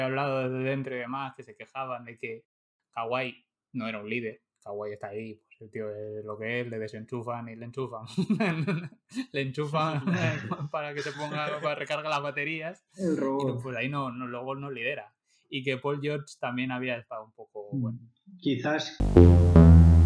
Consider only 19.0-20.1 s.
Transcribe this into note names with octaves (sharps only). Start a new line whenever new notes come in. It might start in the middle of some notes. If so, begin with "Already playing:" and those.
Already playing: G1
F2
E2